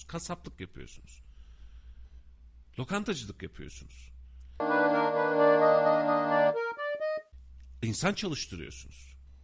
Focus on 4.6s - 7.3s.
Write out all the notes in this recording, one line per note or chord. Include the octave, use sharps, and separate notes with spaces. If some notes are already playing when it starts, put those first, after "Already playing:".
Already playing: D#3 A#3 D4
B4
A#4
B4
D5
D#5
D#5
D#5
D5
A#4
D5
D#5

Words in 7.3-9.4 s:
İnsan çalıştırıyorsunuz.